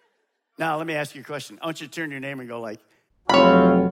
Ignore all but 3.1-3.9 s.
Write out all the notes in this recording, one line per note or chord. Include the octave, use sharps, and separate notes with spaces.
F1 F#3 C4 C#4 F4 C#5 B5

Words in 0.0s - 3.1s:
Now, let me ask you a question. I want you to turn your name and go like,